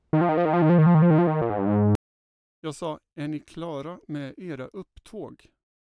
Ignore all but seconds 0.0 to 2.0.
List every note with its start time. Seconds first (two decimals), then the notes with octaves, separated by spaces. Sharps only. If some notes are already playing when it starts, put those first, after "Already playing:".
0.13 D#3
0.21 F3
0.29 D#3
0.37 F3
0.45 D#3
0.53 F3
0.62 D#3
0.70 F3
0.78 D#3
0.86 F3
0.95 D#3
1.02 F3
1.11 D#3
1.18 F3
1.27 D#3
1.42 A#2
1.50 G#2
1.58 G2
1.67 G#2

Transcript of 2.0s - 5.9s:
Jag sa, är ni klara med era upptåg?